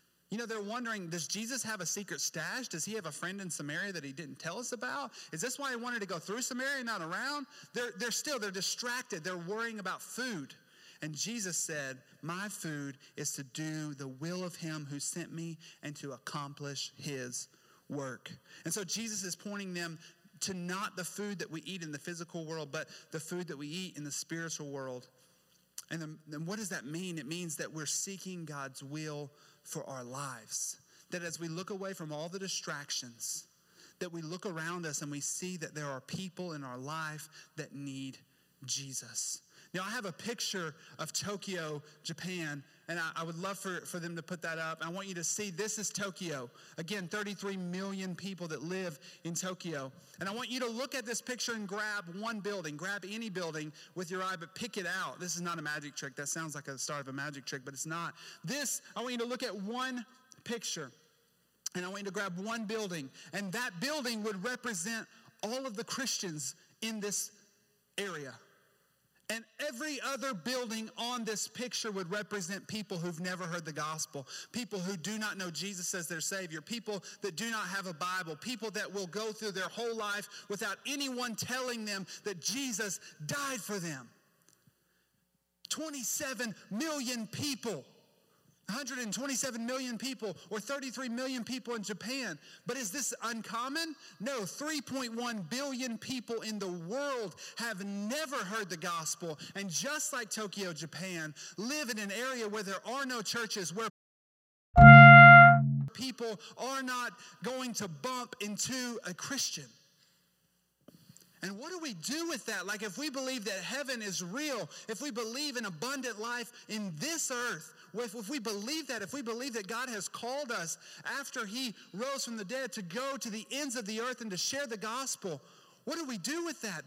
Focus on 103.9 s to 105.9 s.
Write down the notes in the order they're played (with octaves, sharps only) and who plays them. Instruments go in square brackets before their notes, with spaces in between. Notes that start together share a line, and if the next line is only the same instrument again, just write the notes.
[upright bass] C#3 A3 [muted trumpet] F5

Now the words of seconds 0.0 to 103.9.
You know, they're wondering, does Jesus have a secret stash? Does he have a friend in Samaria that he didn't tell us about? Is this why he wanted to go through Samaria, and not around? They're, they're still, they're distracted. They're worrying about food. And Jesus said, My food is to do the will of him who sent me and to accomplish his work. And so Jesus is pointing them to not the food that we eat in the physical world, but the food that we eat in the spiritual world. And then what does that mean? It means that we're seeking God's will for our lives. That as we look away from all the distractions, that we look around us and we see that there are people in our life that need Jesus. Now, I have a picture of Tokyo, Japan, and I, I, would love for, for them to put that up. I want you to see this is Tokyo. Again, 33 million people that live in Tokyo. And I want you to look at this picture and grab one building, grab any building with your eye, but pick it out. This is not a magic trick. That sounds like a start of a magic trick, but it's not. This, I want you to look at one picture. And I want you to grab one building, and that building would represent all of the Christians in this area. And every other building on this picture would represent people who've never heard the gospel, people who do not know Jesus as their Savior, people that do not have a Bible, people that will go through their whole life without anyone telling them that Jesus died for them. 27 million people 127 million people or 33 million people in Japan. But is this uncommon? No, 3.1 billion people in the world have never heard the gospel. And just like Tokyo, Japan, live in an area where there are no churches, where